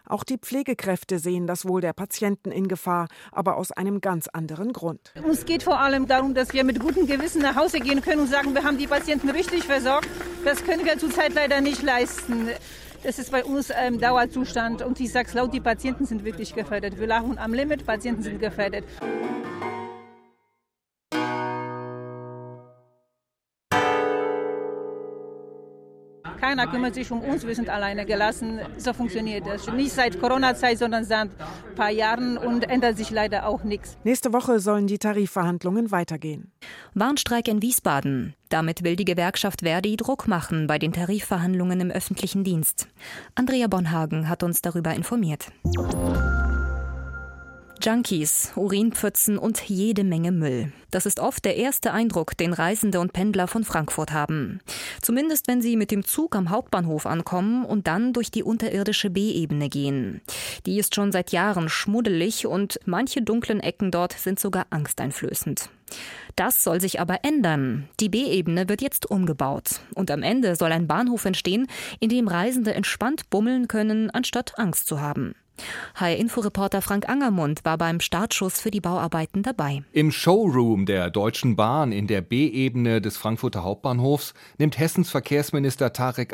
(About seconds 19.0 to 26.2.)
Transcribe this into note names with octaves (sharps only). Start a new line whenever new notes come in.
D3 E3 A3 A#3 F4 G4
D3 A#3 B3 F#4
G#2 F3
A#3 F#4 G#4 A#5 C6 C7
B2 D#4
D3 G#3 B3 G4 A4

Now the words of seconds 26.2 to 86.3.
Keiner kümmert sich um uns, wir sind alleine gelassen. So funktioniert das. Nicht seit Corona-Zeit, sondern seit ein paar Jahren und ändert sich leider auch nichts. Nächste Woche sollen die Tarifverhandlungen weitergehen. Warnstreik in Wiesbaden. Damit will die Gewerkschaft Verdi Druck machen bei den Tarifverhandlungen im öffentlichen Dienst. Andrea Bonhagen hat uns darüber informiert. Junkies, Urinpfützen und jede Menge Müll. Das ist oft der erste Eindruck, den Reisende und Pendler von Frankfurt haben. Zumindest wenn sie mit dem Zug am Hauptbahnhof ankommen und dann durch die unterirdische B-Ebene gehen. Die ist schon seit Jahren schmuddelig und manche dunklen Ecken dort sind sogar angsteinflößend. Das soll sich aber ändern. Die B-Ebene wird jetzt umgebaut. Und am Ende soll ein Bahnhof entstehen, in dem Reisende entspannt bummeln können, anstatt Angst zu haben. HR-Inforeporter Frank Angermund war beim Startschuss für die Bauarbeiten dabei. Im Showroom der Deutschen Bahn in der B-Ebene des Frankfurter Hauptbahnhofs nimmt Hessens Verkehrsminister Tarek